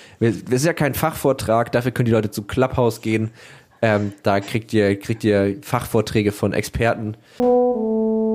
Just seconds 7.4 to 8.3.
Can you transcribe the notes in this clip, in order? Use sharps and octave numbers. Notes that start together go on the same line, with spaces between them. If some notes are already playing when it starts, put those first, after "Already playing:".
Already playing: B3
A3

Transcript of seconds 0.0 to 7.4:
wir sind ja kein Fachvortrag, dafür können die Leute zu Clubhouse gehen. Ähm, da kriegt ihr, kriegt ihr Fachvorträge von Experten.